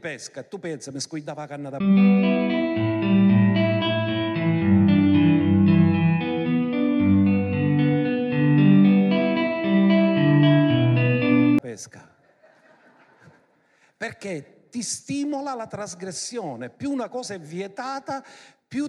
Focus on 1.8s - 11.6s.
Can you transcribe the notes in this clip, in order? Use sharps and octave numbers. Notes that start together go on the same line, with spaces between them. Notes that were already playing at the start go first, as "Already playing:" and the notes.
Already playing: G3
B3
E4
E4
A2
G3
A2
E4
E4
A2
E3
G2
D4
E3
G2
E3
E3
B3
B3
D4
G2
B3
D3
B3
B3
D3
G3
B3
E4
E4
G3
E4
D3
E4
B2
B3
D4